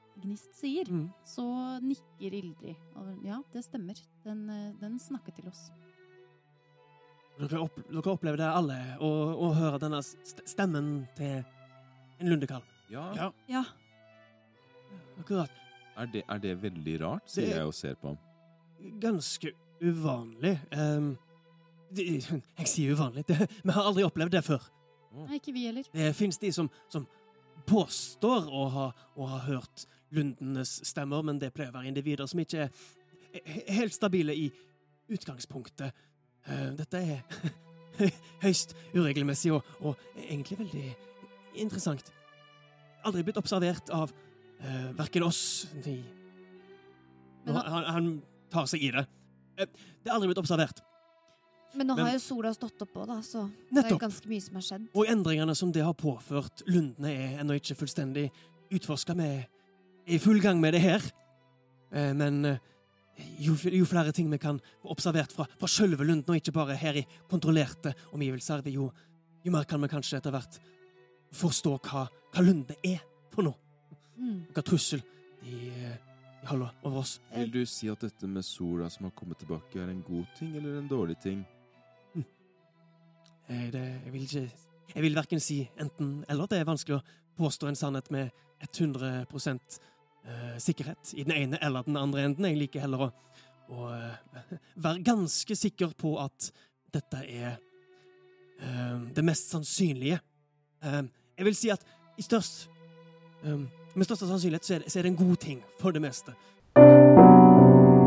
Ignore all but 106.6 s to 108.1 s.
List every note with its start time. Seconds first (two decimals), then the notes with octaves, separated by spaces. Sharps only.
106.76 C3 D4 D5
107.17 F#3 B3
107.57 C3